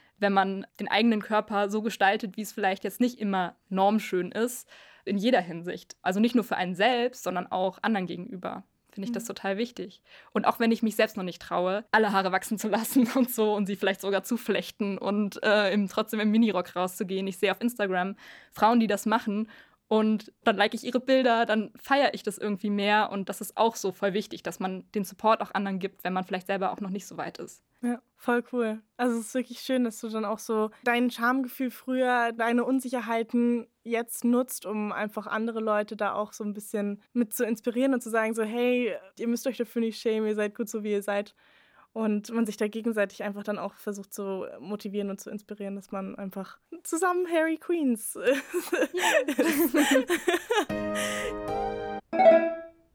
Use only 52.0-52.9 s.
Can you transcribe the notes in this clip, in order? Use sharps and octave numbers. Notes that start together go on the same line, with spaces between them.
E4
F#5
E5
E4